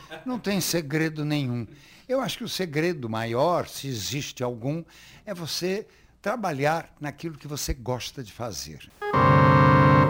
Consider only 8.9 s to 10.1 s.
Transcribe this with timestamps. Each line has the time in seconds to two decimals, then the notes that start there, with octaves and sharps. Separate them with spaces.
9.02 G#4
9.13 D2 G2 C3 A#4 C5 C#5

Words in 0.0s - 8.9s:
Não tem segredo nenhum. Eu acho que o segredo maior, se existe algum, é você trabalhar naquilo que você gosta de fazer.